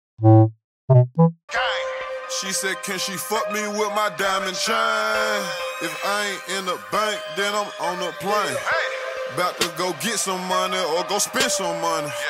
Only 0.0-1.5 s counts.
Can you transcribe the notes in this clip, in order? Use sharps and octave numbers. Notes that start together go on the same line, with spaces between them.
A2
C3
B2
E3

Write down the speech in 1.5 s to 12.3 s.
Gang. She said, Can she fuck me with my diamond chain? If I ain't in the bank, then I'm on the plane. About to go get some money or go spend some money.